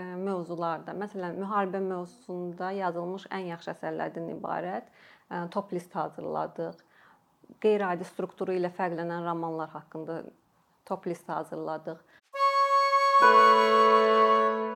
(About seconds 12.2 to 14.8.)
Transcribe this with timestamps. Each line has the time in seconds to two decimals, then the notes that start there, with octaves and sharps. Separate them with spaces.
12.35 C#5 C#6
13.22 A3 B4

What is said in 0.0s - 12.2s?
mövzularda, məsələn, müharibə mövzusunda yazılmış ən yaxşı əsərlərdən ibarət top list hazırladıq. Qeyri-adi strukturu ilə fərqlənən romanlar haqqında top list hazırladıq.